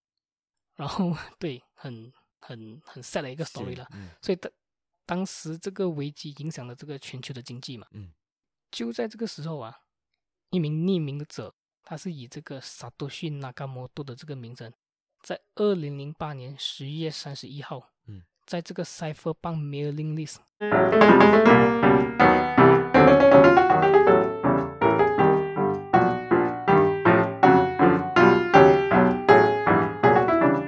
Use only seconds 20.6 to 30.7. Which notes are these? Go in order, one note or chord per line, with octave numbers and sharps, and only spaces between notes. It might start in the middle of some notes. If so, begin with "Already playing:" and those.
Already playing: G#3
A1 A2 F#3
A3
G#3
F2 C3 F3 G3
G#3
A3
C2 A#2 G3 A#3
C#2 B2 G3
D#2 D#3 F#3 B3
C2 C3 E3 G3
D#2 D3 F#3 C4
C#4
C#4
D#2 C#3 F#3 C#4
F4
F#4
D#2 D#3 F#3 F#4
G4
G#4
A1 A2 F#3 A4
E2 C#3 E3 G3
A1 A2 E3 A#4
G#4
C2 C3 D#3 G3 G4
G2 D3 G3
B1 A#2 F3 F#4
A#1 A#2 F3
G2 D#3 G3 G4
A1 A2 F3
F2 C#3 F#3 F#4
F#2 D3 F3
B1 B2 G3 F4
D#2 C#3 F#3 G4
B1 B2 F#3
A1 A2 F#3 G#4
A#1 G#2 E3 G3
C2 A#2 F#3 G#4
F#4
E4
C#3 E3 G3 D4